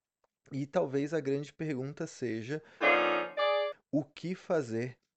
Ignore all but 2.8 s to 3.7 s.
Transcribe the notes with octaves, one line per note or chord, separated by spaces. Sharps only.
A#2 D3 F3 C#4 D#4
G#4 D5